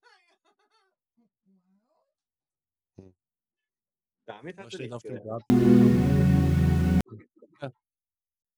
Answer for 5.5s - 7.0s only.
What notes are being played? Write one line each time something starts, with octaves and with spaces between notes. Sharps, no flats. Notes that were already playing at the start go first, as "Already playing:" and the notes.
Already playing: B2 G#3 B3 F4 F#4
E2 C#3 F#3